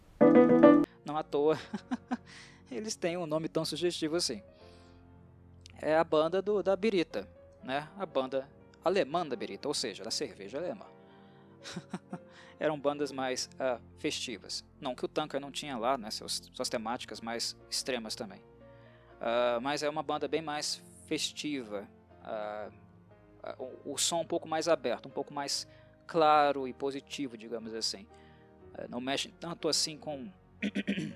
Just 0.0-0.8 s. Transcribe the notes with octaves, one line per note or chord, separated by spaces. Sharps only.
E3 B3 D4
B3
E3 B3
B3 D4